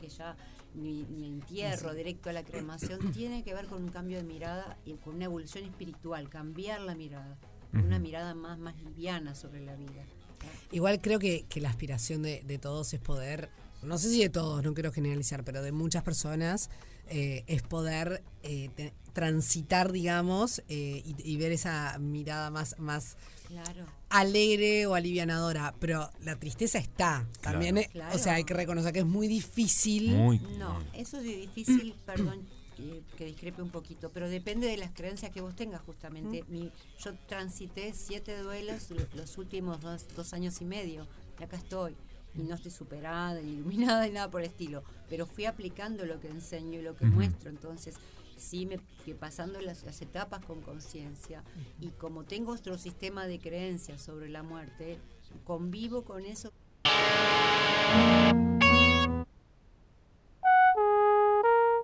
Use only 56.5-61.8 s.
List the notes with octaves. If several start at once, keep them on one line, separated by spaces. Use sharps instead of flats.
D3 G#3
F2 A#3
E2 B3 C#5
F#5
G#4
A#4